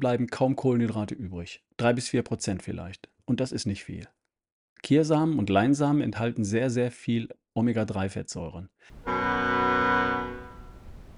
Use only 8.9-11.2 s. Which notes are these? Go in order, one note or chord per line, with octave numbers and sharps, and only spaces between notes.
F#2 B2 B4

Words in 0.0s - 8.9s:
bleiben kaum Kohlenhydrate übrig. Drei bis vier Prozent vielleicht. Und das ist nicht viel. Kiersamen und Leinsamen enthalten sehr, sehr viel Omega-3-Fettsäuren.